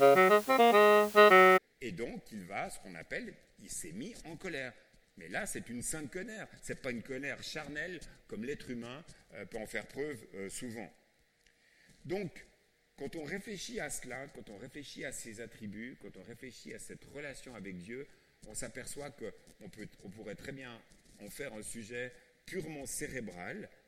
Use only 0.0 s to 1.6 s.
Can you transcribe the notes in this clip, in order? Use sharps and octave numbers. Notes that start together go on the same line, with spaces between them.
C#3
F#3
G#3
C4
A#3
G#3
G#3
F#3